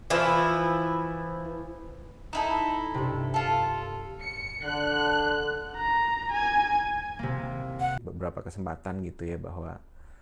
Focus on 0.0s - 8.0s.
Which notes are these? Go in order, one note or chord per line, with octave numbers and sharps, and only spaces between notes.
E3 F3 E4
D#4 E4 A4 E7
G2 C3
F4 A4
C#7
D3 F#6
A#5
G#5
C3 A#3
F#5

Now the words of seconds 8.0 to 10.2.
beberapa kesempatan gitu ya bahwa